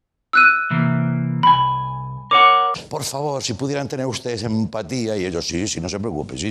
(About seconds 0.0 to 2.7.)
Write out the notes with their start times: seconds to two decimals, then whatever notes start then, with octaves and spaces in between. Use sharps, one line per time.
0.33 E6 F#6 D#7
0.70 C3 E3 A#3
1.43 C2 G#5 B5
2.31 A#4 C#5 F#5 D6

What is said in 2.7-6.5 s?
Por favor, si pudieran tener ustedes empatía y ellos, sí, sí, no se preocupe, sí,